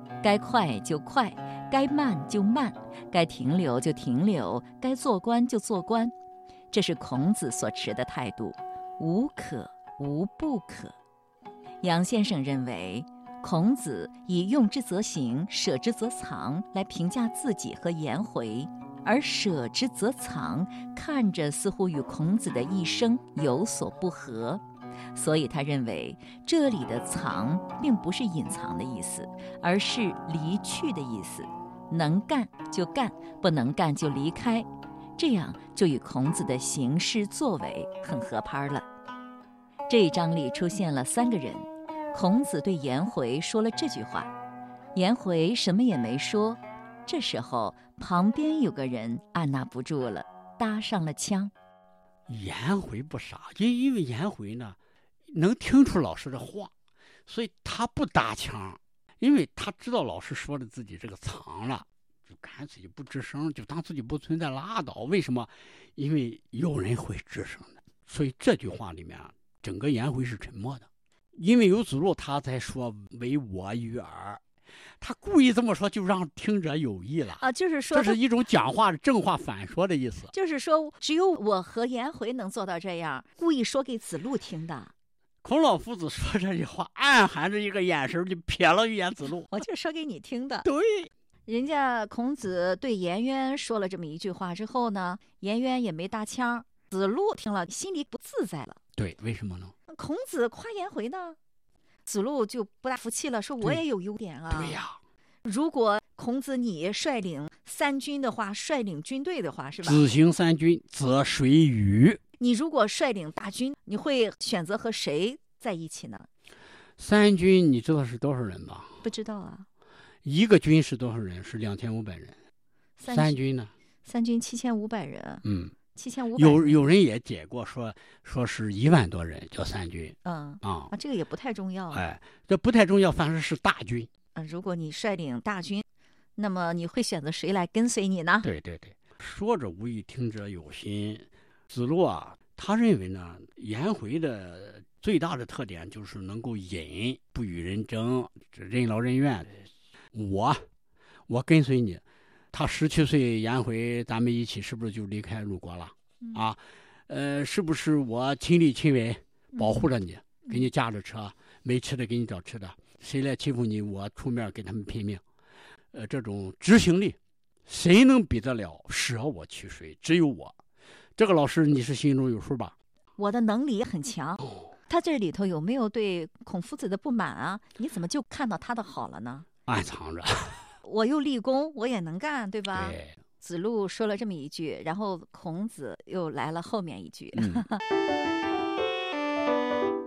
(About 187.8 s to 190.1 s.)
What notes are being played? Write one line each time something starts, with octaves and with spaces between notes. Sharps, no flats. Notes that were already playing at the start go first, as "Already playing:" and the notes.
Already playing: A4
E4 G4
D4 F#4
E4
E4 G4
F#4
E4
F#4 A4 C5
D4
E5
B3 B4 D5
B4 D5
E4 G4